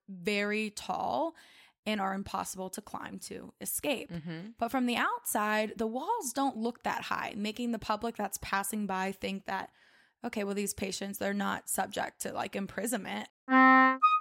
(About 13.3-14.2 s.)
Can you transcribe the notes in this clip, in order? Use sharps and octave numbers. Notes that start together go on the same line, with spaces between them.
C4
D#6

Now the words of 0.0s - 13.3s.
very tall and are impossible to climb to escape. But from the outside, the walls don't look that high, making the public that's passing by think that, okay, well, these patients, they're not subject to like imprisonment.